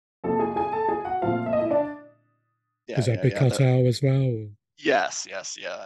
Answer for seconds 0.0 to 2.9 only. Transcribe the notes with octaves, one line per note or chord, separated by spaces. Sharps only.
F2 C3 F3 A#3 A4 A5
G#4 G#5
G#4 G#5
A4 A5
G#4 G#5
F#4 F#5
A#2 F3 A3 C4 F4 F5
E5
D#5
E4 E5
D4 D5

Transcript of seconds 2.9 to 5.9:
Is yeah, that yeah, big yeah. The as well? Or? yes, yes, yeah.